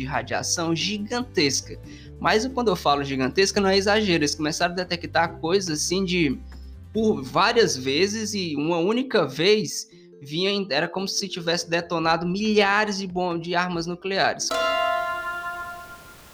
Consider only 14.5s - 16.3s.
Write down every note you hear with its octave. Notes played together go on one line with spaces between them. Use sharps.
F4 E5 F5